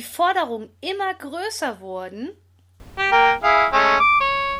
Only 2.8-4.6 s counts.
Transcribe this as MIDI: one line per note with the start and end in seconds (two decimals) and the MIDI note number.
2.99 3.10 67
3.12 3.32 58
3.12 3.32 70
3.12 3.32 79
3.44 3.65 64
3.44 3.65 68
3.44 3.65 77
3.72 3.95 56
3.72 3.95 57
3.72 3.95 61
4.00 4.20 86
4.20 4.57 73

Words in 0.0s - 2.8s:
die Forderungen immer größer wurden,